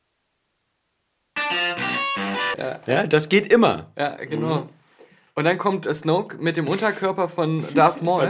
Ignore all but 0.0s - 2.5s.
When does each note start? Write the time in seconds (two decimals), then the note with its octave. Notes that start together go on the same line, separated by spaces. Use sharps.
1.37 D4
1.51 F3
1.78 B1 G4
1.95 C#5
2.17 G2
2.35 B4 D5